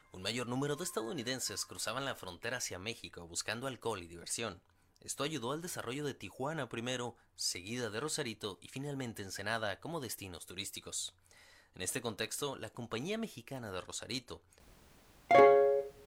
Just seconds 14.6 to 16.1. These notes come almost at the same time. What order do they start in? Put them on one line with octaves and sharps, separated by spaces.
F5 C#5 G#4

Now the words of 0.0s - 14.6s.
un mayor número de estadounidenses cruzaban la frontera hacia México buscando alcohol y diversión. Esto ayudó al desarrollo de Tijuana primero, seguida de Rosarito y finalmente Ensenada como destinos turísticos. En este contexto, la Compañía Mexicana de Rosarito